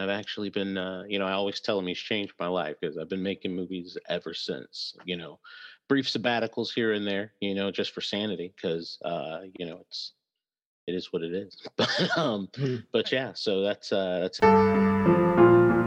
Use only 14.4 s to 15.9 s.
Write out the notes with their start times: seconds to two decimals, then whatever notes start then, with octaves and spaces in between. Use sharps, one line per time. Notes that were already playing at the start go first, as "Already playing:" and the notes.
14.42 G2 A4
14.74 G2
15.06 F3
15.37 A#2 F4
15.70 A#2